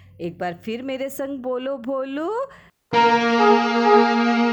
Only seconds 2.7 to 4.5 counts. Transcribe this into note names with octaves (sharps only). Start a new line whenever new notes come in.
A#3 A#4
G#4
G#4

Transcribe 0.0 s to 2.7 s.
एक बार फिर मेरे संग बोलो, भोलो